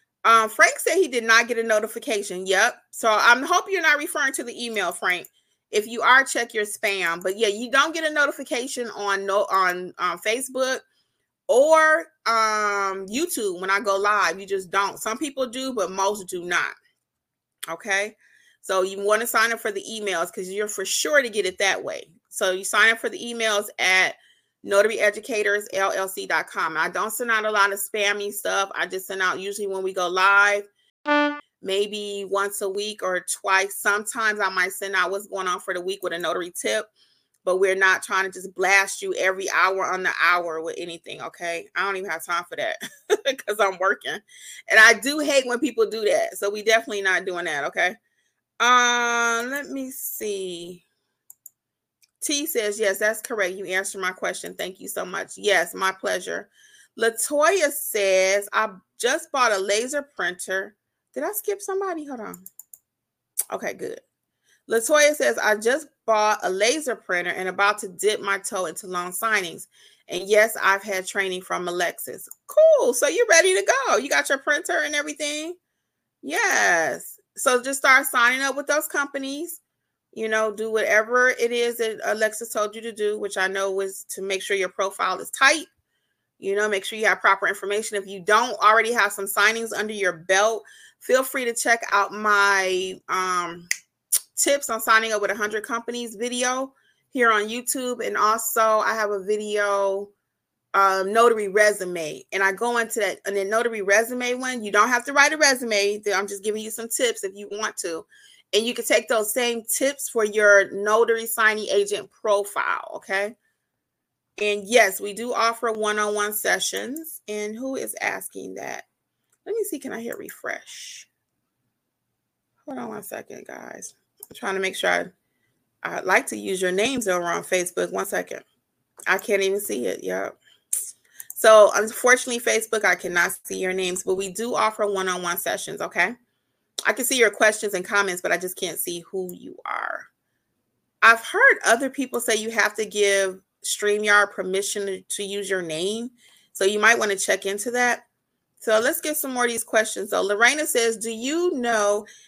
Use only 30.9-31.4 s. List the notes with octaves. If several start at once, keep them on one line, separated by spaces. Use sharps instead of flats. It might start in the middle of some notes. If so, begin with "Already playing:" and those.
D4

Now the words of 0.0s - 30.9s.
Um, Frank said he did not get a notification. Yep. So I'm hope you're not referring to the email, Frank. If you are, check your spam. But yeah, you don't get a notification on no on on Facebook or um YouTube when I go live. You just don't. Some people do, but most do not. Okay. So you want to sign up for the emails because you're for sure to get it that way. So you sign up for the emails at notaryeducatorsllc.com. I don't send out a lot of spammy stuff. I just send out usually when we go live,